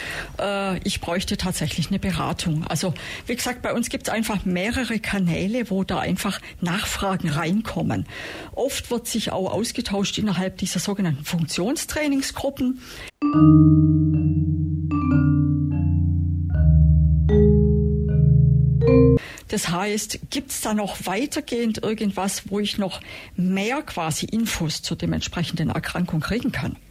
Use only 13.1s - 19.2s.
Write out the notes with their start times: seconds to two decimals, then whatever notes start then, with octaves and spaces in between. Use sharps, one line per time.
13.22 D4
13.33 F2 D3 D#3 F3 D#4
14.13 F2 D3 F3
14.91 F2 D3 F3 D4
15.02 C4
15.11 D3 D4
15.71 F2 D3 F3
16.50 D2 C3 D#3
17.29 D2 C3 D#3 G#3 G#4
18.08 D2 C3 D#3
18.81 A#4
18.87 D2 C3 D#3 C4 C5